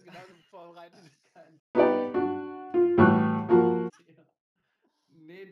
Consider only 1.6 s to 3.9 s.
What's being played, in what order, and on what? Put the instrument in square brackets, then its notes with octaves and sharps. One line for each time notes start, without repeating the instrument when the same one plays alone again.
[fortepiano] B3 D#4 G4 D5
D4 F#4
F4
A2 E3 G3 F#4 C#6 F#6
F3 A#3 F#4